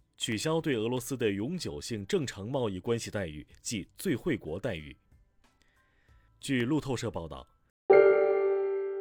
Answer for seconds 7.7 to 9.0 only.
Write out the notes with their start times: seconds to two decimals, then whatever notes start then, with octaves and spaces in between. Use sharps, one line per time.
7.90 G4 A4 D5 F6 C7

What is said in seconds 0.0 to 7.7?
取消对俄罗斯的永久性正常贸易关系待遇，即最惠国待遇。据路透社报道，